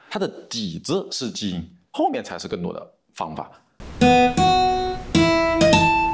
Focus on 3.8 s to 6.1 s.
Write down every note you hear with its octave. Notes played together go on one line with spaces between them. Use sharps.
B3
F#4
E4
D#5
A5